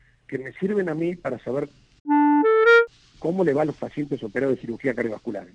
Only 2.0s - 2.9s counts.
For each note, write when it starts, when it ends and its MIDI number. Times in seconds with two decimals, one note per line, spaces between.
2.08 2.39 62
2.43 2.60 69
2.65 2.78 70